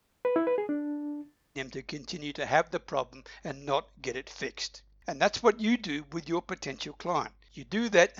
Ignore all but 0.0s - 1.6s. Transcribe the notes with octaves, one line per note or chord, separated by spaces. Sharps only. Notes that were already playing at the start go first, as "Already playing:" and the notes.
B4
E4
B4
G#4
D4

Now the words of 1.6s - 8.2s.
them to continue to have the problem and not get it fixed. And that's what you do with your potential client. You do that